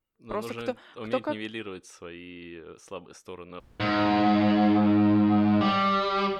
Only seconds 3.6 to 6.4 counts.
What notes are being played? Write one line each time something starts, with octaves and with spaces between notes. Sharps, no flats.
G#2
G3